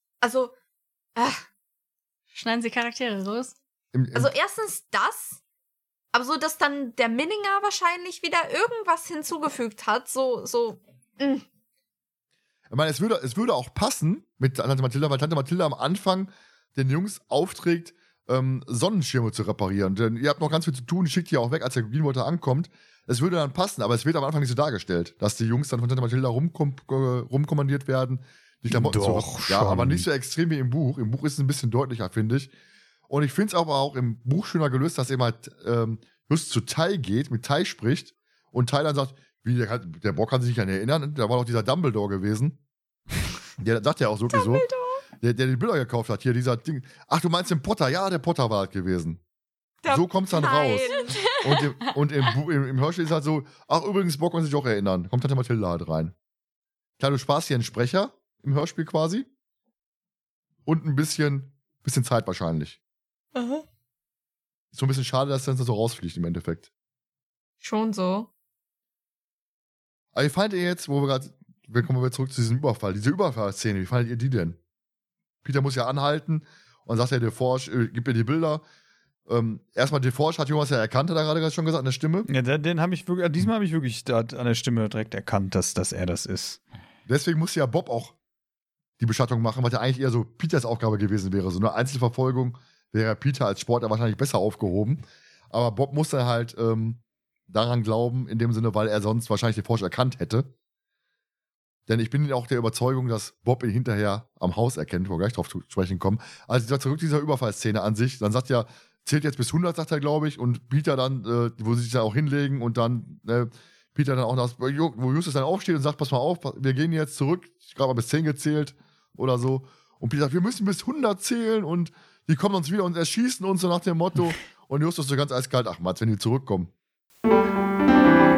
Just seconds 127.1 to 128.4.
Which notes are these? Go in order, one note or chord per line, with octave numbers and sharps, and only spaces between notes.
A3
G3
G3
D4
C4
D4
E3
G3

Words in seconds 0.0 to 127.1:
Also, äh, Schneiden sie Charaktere raus? Im, im, also erstens das, aber so, dass dann der Minninger wahrscheinlich wieder irgendwas hinzugefügt hat, so, so, mh. Ich meine, es würde, es würde auch passen mit Tante Mathilda, weil Tante Mathilda am Anfang den Jungs aufträgt, ähm, Sonnenschirme zu reparieren. Denn ihr habt noch ganz viel zu tun, schickt die auch weg, als der Greenwater ankommt. Es würde dann passen, aber es wird am Anfang nicht so dargestellt, dass die Jungs dann von Tante Mathilda rumkom äh, rumkommandiert werden, die Klamotten Doch, zu Ja, aber nicht so extrem wie im Buch. Im Buch ist es ein bisschen deutlicher, finde ich. Und ich finde es aber auch im Buch schöner gelöst, dass eben halt ähm, just zu Tai geht, mit Tai spricht und Tai dann sagt, wie, der, kann- der Bock kann sich nicht an erinnern, da war doch dieser Dumbledore gewesen. Der sagt ja auch so. Der, der die Bilder gekauft hat, hier dieser Ding. Ach, du meinst den Potter? Ja, der Potter war das gewesen. Der- so kommt's dann Nein. raus. Und, im, und im, im, im Hörspiel ist halt so, ach, übrigens, Bock kann sich auch erinnern. Kommt Tante Mathilda halt rein. Klar, du sparst hier einen Sprecher im Hörspiel quasi. Und ein bisschen, bisschen Zeit wahrscheinlich. Ist so ein bisschen schade, dass das dann so rausfliegt im Endeffekt. Schon so. Aber wie fandet ihr jetzt, wo wir gerade, wir kommen wir zurück zu diesem Überfall, diese Überfallszene, wie fandet ihr die denn? Peter muss ja anhalten und sagt ja, Deforge, äh, gib mir die Bilder. Ähm, erstmal Deforge hat Jonas ja erkannt, hat er gerade schon gesagt, an der Stimme. Ja, den, den habe ich wirklich, diesmal habe ich wirklich an der Stimme direkt erkannt, dass, dass er das ist. Deswegen musste ja Bob auch die Beschattung machen, was ja eigentlich eher so Peters Aufgabe gewesen wäre. So eine Einzelverfolgung wäre Peter als Sportler wahrscheinlich besser aufgehoben. Aber Bob musste halt ähm, daran glauben, in dem Sinne, weil er sonst wahrscheinlich den Forscher erkannt hätte. Denn ich bin auch der Überzeugung, dass Bob ihn hinterher am Haus erkennt, wo wir gleich drauf zu sprechen kommen. Also dieser- zurück zu dieser Überfallszene an sich. Dann sagt er, zählt jetzt bis 100, sagt er, glaube ich. Und Peter dann, äh, wo sie sich dann auch hinlegen und dann äh, Peter dann auch, das, wo Justus dann aufsteht und sagt, pass mal auf, wir gehen jetzt zurück. Ich glaube mal bis 10 gezählt oder so. Und Peter sagt, wir müssen bis 100 zählen und die kommen uns wieder und erschießen uns so nach dem Motto. Und Justus so ganz eiskalt, ach Mats, wenn die zurückkommen.